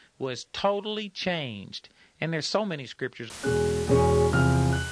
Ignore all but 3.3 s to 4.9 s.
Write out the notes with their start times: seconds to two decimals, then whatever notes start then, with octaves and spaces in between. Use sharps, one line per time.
3.43 E2 B2 G#3 C#4 F#6
3.87 E2 B2 G#3 C#4
4.32 E2 C3 F3 F6
4.73 F#6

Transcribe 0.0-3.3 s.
was totally changed. And there's so many scriptures.